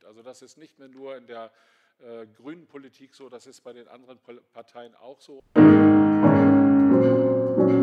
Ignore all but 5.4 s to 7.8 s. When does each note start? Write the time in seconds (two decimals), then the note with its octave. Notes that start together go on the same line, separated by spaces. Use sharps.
5.56 G#2 D#3 A#3 D#4
6.23 G#2 D#3 A#3 C#4
6.89 A#2 F#3 C4
7.56 A#2 F#3 C#4